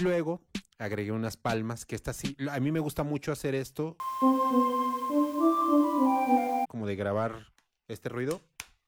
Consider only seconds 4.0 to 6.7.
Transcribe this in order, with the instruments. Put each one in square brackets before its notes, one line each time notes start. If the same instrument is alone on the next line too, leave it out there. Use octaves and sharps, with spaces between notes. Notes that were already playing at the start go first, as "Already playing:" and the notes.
Already playing: [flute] C6
[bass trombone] C4
B3
D4
[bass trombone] E4 [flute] D6
[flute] C6
[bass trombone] D4
[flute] B5
[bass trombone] C4
[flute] G5
[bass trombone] B3 [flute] G5
[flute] F5
G5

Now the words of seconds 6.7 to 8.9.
como de grabar este ruido